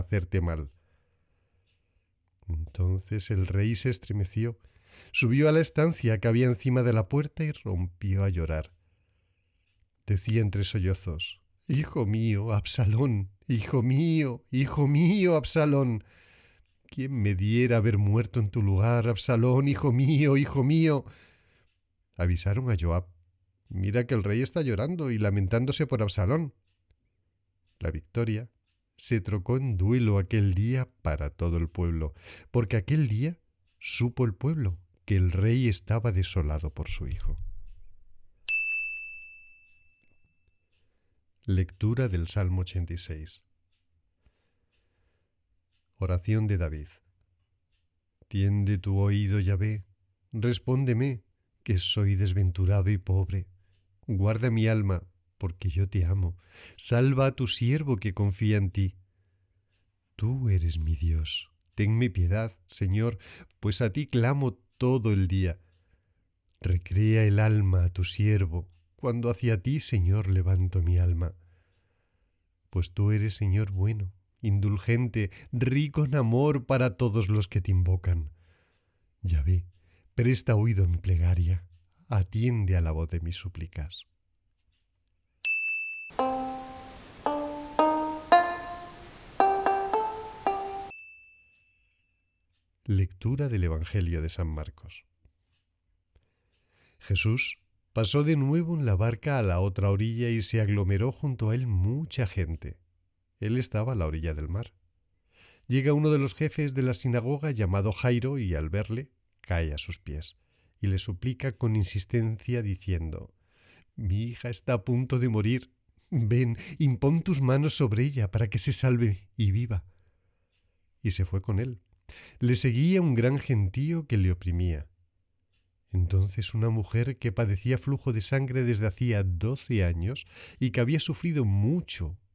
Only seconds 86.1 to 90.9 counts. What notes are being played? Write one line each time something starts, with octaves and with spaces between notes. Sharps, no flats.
C4
D4
D#4
F4
G4
G4
A4
G4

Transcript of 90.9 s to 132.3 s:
Lectura del Evangelio de San Marcos. Jesús Pasó de nuevo en la barca a la otra orilla y se aglomeró junto a él mucha gente. Él estaba a la orilla del mar. Llega uno de los jefes de la sinagoga llamado Jairo y al verle cae a sus pies y le suplica con insistencia diciendo Mi hija está a punto de morir. Ven, impón tus manos sobre ella para que se salve y viva. Y se fue con él. Le seguía un gran gentío que le oprimía entonces una mujer que padecía flujo de sangre desde hacía doce años y que había sufrido mucho